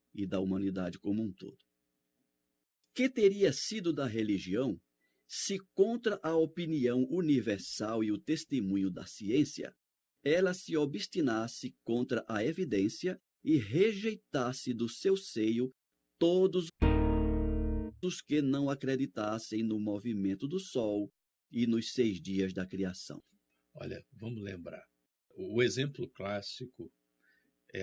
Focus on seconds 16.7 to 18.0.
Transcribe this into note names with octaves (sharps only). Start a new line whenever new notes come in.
D1 A3 D#4 A#4